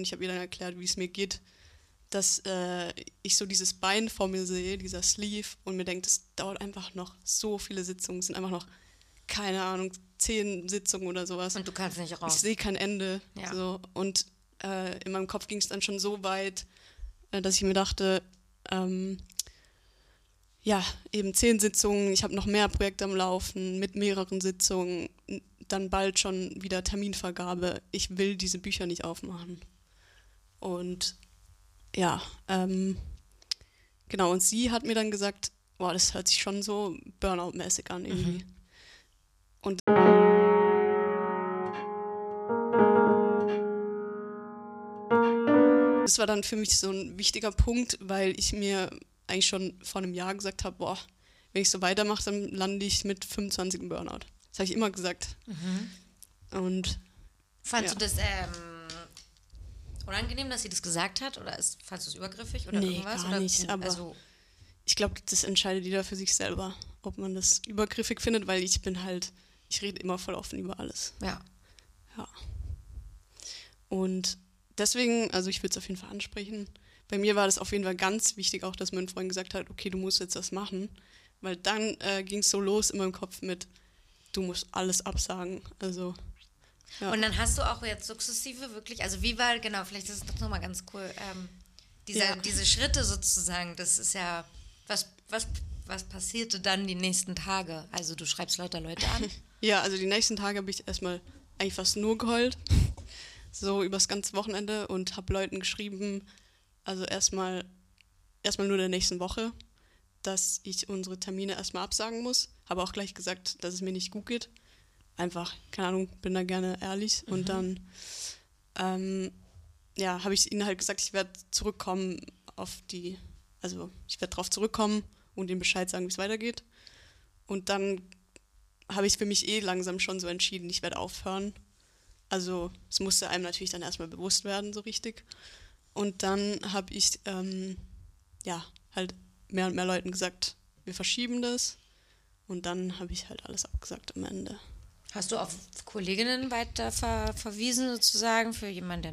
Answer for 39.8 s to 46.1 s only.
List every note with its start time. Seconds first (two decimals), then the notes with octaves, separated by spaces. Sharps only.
39.87 G#3
39.96 F#3
40.06 G#3
42.49 A#3
42.73 A#3
42.79 G#3
42.95 A#3
43.07 G#3
45.11 A#3
45.47 D4
45.54 B3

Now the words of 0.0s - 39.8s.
ich habe ihr dann erklärt, wie es mir geht, dass äh, ich so dieses Bein vor mir sehe, dieser Sleeve und mir denkt, es dauert einfach noch so viele Sitzungen, es sind einfach noch, keine Ahnung, zehn Sitzungen oder sowas. und du kannst nicht Ich raus. sehe kein Ende. Ja. So. Und äh, in meinem Kopf ging es dann schon so weit, äh, dass ich mir dachte, ähm, ja, eben zehn Sitzungen, ich habe noch mehr Projekte am Laufen mit mehreren Sitzungen, dann bald schon wieder Terminvergabe. Ich will diese Bücher nicht aufmachen. Und ja, ähm, genau, und sie hat mir dann gesagt, boah, das hört sich schon so Burnout-mäßig an irgendwie. Und